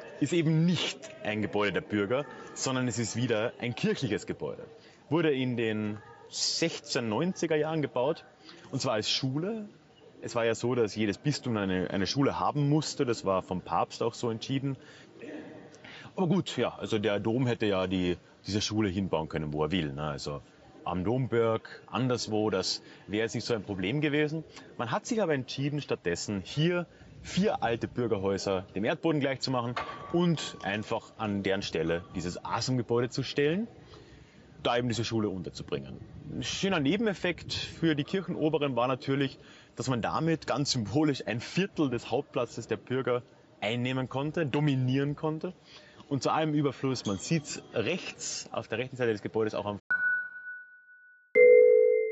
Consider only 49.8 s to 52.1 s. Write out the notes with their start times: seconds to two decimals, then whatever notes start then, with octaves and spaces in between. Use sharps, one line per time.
49.91 F#6
51.35 A4 B4 C7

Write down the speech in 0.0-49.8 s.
ist eben nicht ein Gebäude der Bürger, sondern es ist wieder ein kirchliches Gebäude. Wurde in den 1690er Jahren gebaut. Und zwar als Schule. Es war ja so, dass jedes Bistum eine, eine Schule haben musste. Das war vom Papst auch so entschieden. Aber gut, ja, also der Dom hätte ja die, diese Schule hinbauen können, wo er will. Ne? Also am Domberg, anderswo, das wäre jetzt nicht so ein Problem gewesen. Man hat sich aber entschieden, stattdessen hier vier alte Bürgerhäuser dem Erdboden gleichzumachen und einfach an deren Stelle dieses Asengebäude zu stellen da eben diese Schule unterzubringen. Ein schöner Nebeneffekt für die Kirchenoberen war natürlich, dass man damit ganz symbolisch ein Viertel des Hauptplatzes der Bürger einnehmen konnte, dominieren konnte. Und zu allem Überfluss, man sieht rechts, auf der rechten Seite des Gebäudes auch am